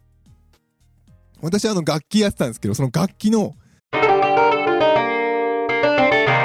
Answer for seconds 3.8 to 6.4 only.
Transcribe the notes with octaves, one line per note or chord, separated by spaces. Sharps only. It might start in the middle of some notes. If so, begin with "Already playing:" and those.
D3 G3 D#4
A4
G4
G4
A#4
A4
F4
D#4
A#3
A#3
D4
C4
A3
C3 D#3 G3 A#3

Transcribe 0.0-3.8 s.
私はあの楽器やってたんですけど、その楽器の